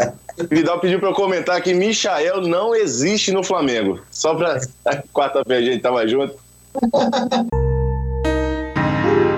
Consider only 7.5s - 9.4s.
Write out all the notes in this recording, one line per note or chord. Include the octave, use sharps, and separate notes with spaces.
C2 A#4 A5
D#4
F2 G#2 D3 A#6
F4 G4 G#4